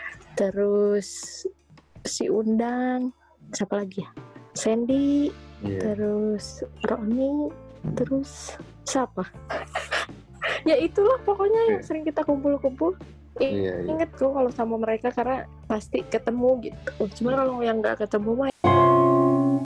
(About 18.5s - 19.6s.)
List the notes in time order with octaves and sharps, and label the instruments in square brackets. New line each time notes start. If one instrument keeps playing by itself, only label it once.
[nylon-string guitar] C3 C#4 F#5 [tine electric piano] F4 C6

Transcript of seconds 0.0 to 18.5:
terus si Undang siapa lagi ya Sandy Iya. terus Roni terus siapa ya itulah pokoknya yang Iya. sering kita kumpul-kumpul Iya, iya. inget tuh kalau sama mereka karena pasti ketemu gitu cuma kalau yang nggak ketemu mah